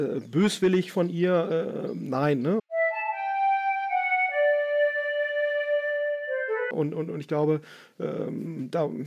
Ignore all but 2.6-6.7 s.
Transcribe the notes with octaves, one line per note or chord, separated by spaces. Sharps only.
E5
A5
A5
G5
F#5
D5
C5
A4
B4